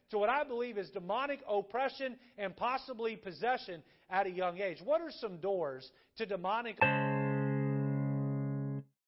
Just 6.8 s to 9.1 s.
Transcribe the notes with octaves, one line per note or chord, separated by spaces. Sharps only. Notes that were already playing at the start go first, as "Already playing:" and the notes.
C#3 G#3 C5 A5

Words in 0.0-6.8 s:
to what I believe is demonic oppression and possibly possession at a young age. What are some doors to demonic